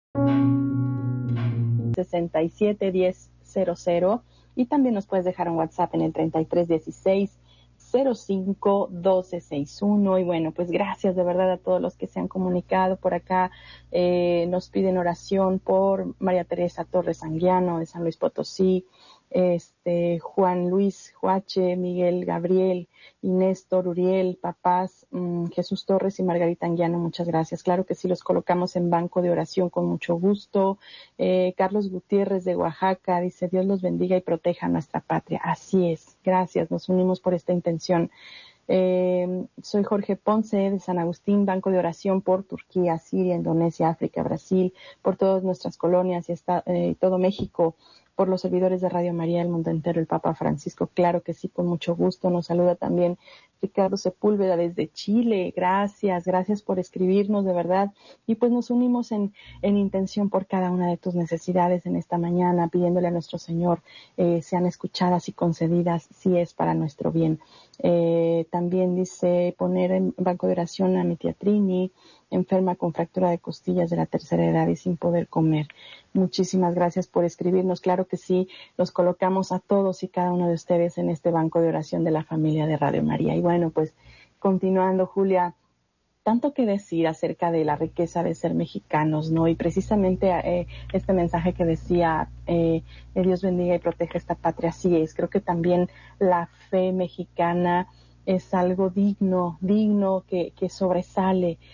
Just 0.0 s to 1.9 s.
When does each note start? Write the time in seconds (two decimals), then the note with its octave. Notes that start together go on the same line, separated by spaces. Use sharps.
0.15 B2 C#4
0.42 B2
0.70 B2
0.97 B2
1.25 A#2
1.52 A#2
1.79 A#2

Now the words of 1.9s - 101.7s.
67 10 00 y también nos puedes dejar un WhatsApp en el 33 16 05 1261 y bueno pues gracias de verdad a todos los que se han comunicado por acá. Eh, nos piden oración por María Teresa Torres Anguiano de San Luis Potosí este, Juan Luis Juache, Miguel Gabriel, Inés Uriel, papás, mm, Jesús Torres y Margarita Anguiano, muchas gracias. Claro que sí, los colocamos en banco de oración con mucho gusto. Eh, Carlos Gutiérrez de Oaxaca dice, Dios los bendiga y proteja a nuestra patria. Así es, gracias, nos unimos por esta intención. Eh, soy Jorge Ponce de San Agustín, Banco de Oración por Turquía, Siria, Indonesia, África, Brasil, por todas nuestras colonias y eh, todo México por los servidores de Radio María del mundo entero, el Papa Francisco. Claro que sí, con mucho gusto. Nos saluda también Ricardo Sepúlveda desde Chile. Gracias, gracias por escribirnos de verdad. Y pues nos unimos en, en intención por cada una de tus necesidades en esta mañana, pidiéndole a nuestro Señor eh, sean escuchadas y concedidas si es para nuestro bien. Eh, también dice poner en banco de oración a mi tía Trini, enferma con fractura de costillas de la tercera edad y sin poder comer. Muchísimas gracias por escribirnos. Claro que sí, los colocamos a todos y cada uno de ustedes en este banco de oración de la familia de Radio María. Y bueno, pues continuando, Julia, tanto que decir acerca de la riqueza de ser mexicanos, ¿no? Y precisamente eh, este mensaje que decía, eh, Dios bendiga y proteja esta patria, sí es. Creo que también la fe mexicana es algo digno, digno que, que sobresale